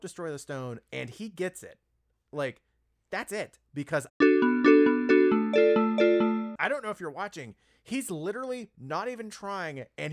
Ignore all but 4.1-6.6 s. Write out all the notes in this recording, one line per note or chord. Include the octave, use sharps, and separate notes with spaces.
D4 F#4 A4
B3
D4 F#4 A4
B3
D4 F#4 A4
A3
F4 A4 D5
A3
F4 A4 D5
A3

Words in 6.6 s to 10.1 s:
i don't know if you're watching he's literally not even trying and